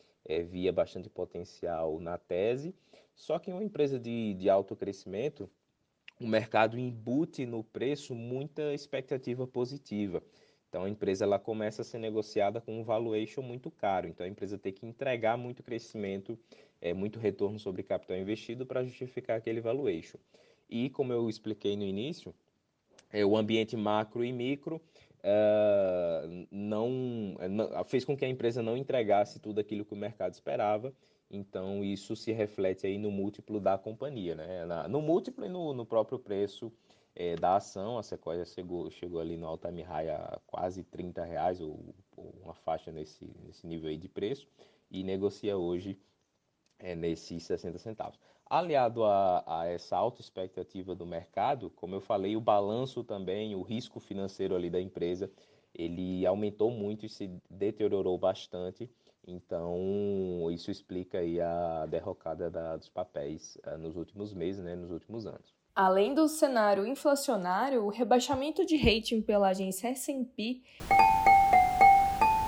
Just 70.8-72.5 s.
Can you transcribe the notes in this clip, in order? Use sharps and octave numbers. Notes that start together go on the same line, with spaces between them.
G5
A5
G5
F#5
G5
A5